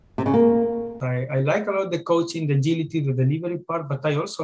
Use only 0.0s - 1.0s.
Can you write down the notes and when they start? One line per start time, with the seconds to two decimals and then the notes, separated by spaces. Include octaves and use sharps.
0.18 C3
0.26 C#3
0.34 A#3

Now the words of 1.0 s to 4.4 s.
I, I like a lot the coaching, the agility, the delivery part, but I also